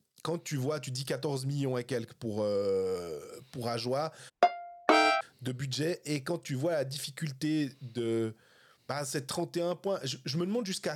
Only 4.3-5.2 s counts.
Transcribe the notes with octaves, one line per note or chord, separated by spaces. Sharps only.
F5
D#4 A4 E5 F5 G5